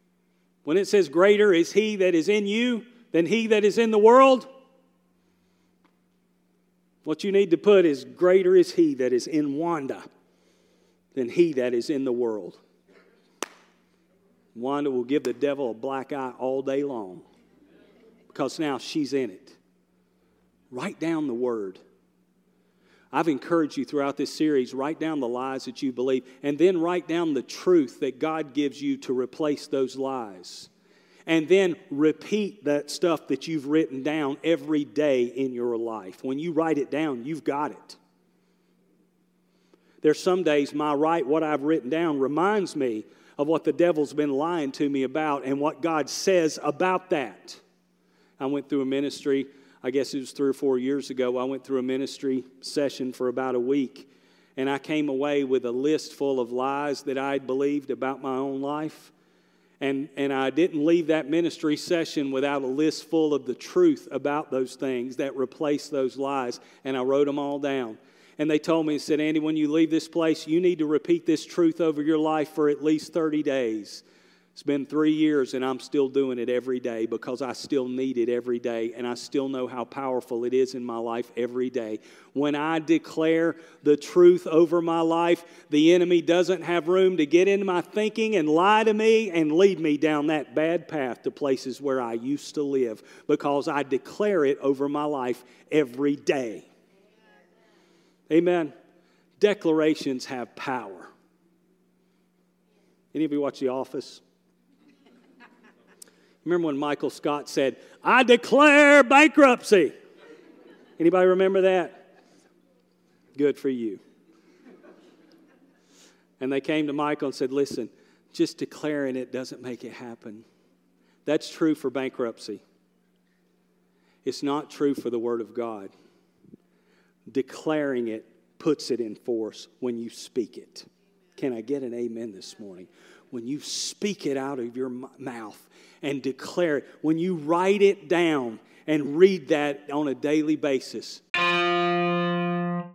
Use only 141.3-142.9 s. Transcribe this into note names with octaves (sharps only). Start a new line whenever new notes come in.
F3 F4